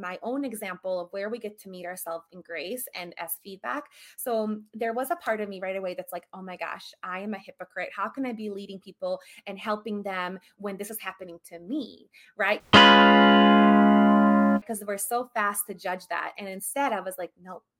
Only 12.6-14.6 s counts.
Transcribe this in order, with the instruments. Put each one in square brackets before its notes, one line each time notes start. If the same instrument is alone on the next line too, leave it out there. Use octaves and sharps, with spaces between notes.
[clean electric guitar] G#3 C#4 F4 B4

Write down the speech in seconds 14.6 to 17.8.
Because we're so fast to judge that. And instead i was like no